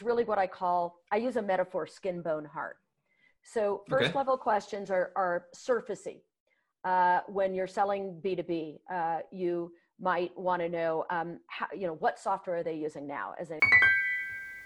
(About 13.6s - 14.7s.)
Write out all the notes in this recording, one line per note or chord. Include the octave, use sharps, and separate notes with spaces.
C#7
B6
G6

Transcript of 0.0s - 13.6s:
really what I call I use a metaphor: skin, bone, heart. So first okay. level questions are are surfacey. Uh, when you're selling B2B, uh, you might want to know, um, how, you know, what software are they using now, as an